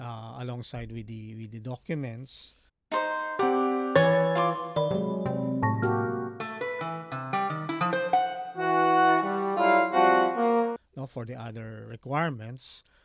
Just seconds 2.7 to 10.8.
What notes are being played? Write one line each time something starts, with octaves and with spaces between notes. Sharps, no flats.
D#4 C5 C6
C4 G4 D5 F#5
E3 C#5 G#6 A6
F4 C6 D6
D#3 D5 B5
C3 F#3 G#3
C3 C4
A2 A5 C#6 A#6
A#3 F#4 G4 F6
A3
B4
E3
C3
G3
D#3
E4
F3
C5
F#5
E3 F#4 F#5
G3
F#3 G3 E4 F4 A4 F5
F3 G3 C4 F#4
A#3